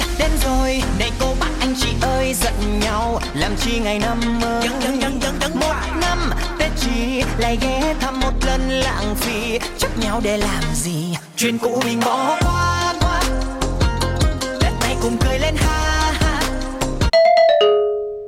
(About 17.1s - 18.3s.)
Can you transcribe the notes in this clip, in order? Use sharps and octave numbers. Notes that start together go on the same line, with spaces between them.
E5
F5
E5
D5
G#4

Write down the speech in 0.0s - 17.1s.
đến rồi này cô bác anh chị ơi giận nhau làm chi ngày năm mới Dần dần dần dần dần một năm tết chỉ lại ghé thăm một lần lãng phí chấp nhau để làm gì? Chuyện cũ mình bỏ qua qua. Tết này cùng cười lên ha ha.